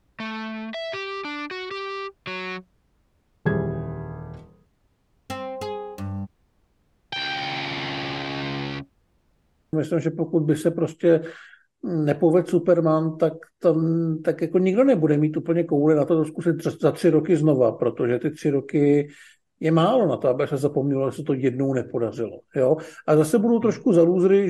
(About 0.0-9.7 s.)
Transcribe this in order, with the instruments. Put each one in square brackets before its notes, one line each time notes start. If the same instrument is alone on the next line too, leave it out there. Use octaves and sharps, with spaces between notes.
[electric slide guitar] A3
E5
G4
D4
F#4
G4
F#3
[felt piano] D#1 F2 E3 G3 G#4 G#6
[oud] C4
G#4
G2
[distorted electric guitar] C#2 G5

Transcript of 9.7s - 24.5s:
myslím, že pokud by se prostě nepovedl Superman, tak, tam, tak jako nikdo nebude mít úplně koule na to, to zkusit za tři roky znova, protože ty tři roky je málo na to, aby se zapomnělo, že se to jednou nepodařilo. Jo? A zase budou trošku zalůzry,